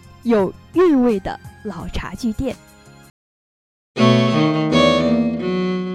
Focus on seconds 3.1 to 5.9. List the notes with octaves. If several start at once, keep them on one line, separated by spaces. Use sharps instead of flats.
B2 A3 C#5
D#3
E2 C#5 D5
A#3
F#3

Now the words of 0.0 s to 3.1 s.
有韵味的老茶具店、